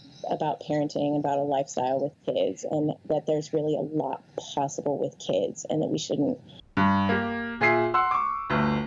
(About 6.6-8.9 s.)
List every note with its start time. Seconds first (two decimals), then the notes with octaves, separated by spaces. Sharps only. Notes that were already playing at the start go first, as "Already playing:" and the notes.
6.77 G2
7.09 A#3 G4
7.61 A#2 G#4 E5 C7
7.94 F#5 C6 E6
8.11 C#6 D6
8.50 G1 D2